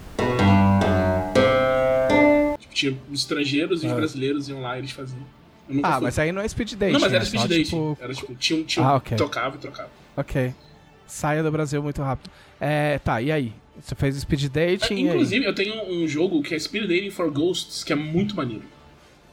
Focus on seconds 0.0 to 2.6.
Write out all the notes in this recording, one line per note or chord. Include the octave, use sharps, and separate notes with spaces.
B2
G2
F#2
C3
D4